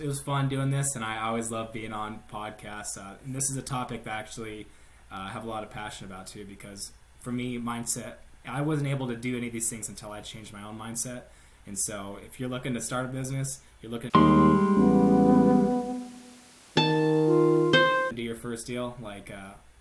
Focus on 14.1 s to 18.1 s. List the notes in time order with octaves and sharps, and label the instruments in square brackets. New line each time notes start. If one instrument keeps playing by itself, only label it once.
[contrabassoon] D#2 [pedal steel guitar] G3 G#3 C6
[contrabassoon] A1 [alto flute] B3
[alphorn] D#3 [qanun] A5
[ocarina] F4
[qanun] C5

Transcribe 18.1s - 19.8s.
to do your first deal, like uh,